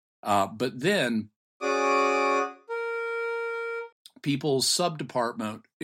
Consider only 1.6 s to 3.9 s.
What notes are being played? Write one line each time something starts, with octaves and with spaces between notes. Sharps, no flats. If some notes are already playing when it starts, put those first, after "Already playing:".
C#4 F#4 G#4 D5 D6 D#6
A#4